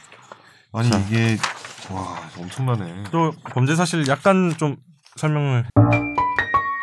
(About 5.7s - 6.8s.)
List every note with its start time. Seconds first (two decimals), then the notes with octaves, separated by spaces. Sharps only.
5.76 A#1
5.93 D7
6.18 B5
6.39 A#6
6.54 C#6